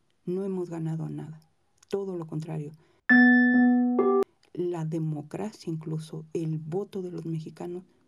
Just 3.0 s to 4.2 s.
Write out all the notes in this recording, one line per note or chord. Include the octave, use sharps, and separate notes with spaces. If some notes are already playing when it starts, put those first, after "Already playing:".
B3 A6
B3
G4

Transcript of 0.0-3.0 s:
no hemos ganado nada. Todo lo contrario.